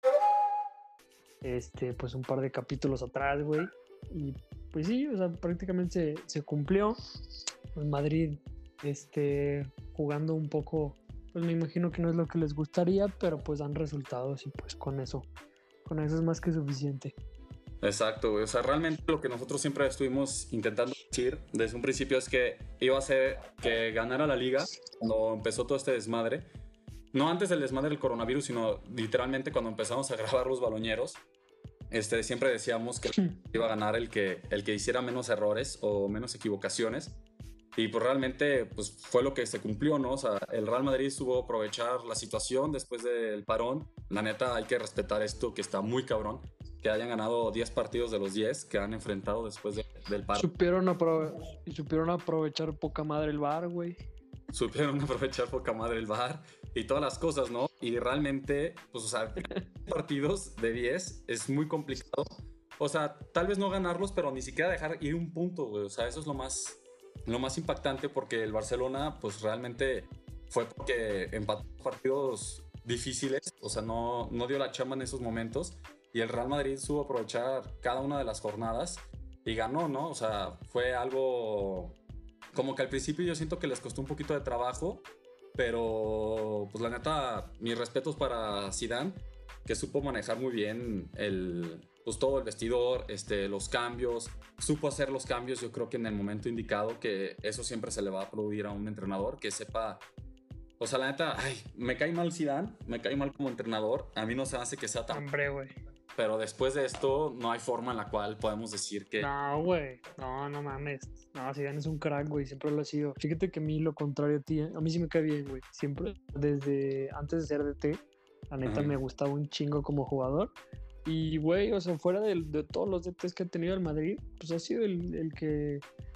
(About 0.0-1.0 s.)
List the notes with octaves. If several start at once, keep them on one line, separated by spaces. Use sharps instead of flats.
C5
D5
G#5